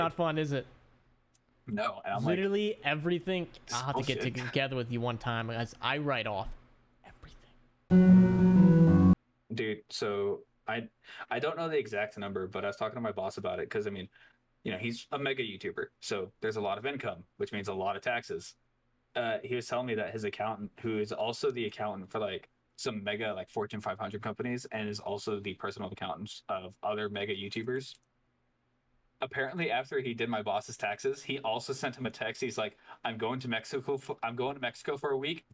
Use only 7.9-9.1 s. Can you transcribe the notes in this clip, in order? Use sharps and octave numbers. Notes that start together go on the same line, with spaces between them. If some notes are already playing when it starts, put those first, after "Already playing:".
F#3
A#2
F#3
E3
F#2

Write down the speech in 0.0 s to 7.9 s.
not fun, is it? No, and I'm like, Literally everything. I'll have to get together with you one time, guys. I write off everything.